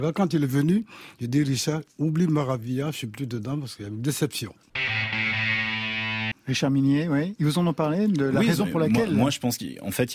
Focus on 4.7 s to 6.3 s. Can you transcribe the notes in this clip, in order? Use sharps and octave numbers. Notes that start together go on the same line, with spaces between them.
C3
A2
A2
A2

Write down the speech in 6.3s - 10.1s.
Richard Minier, oui. Ils vous en ont parlé de la raison pour laquelle Moi, je pense qu'en fait,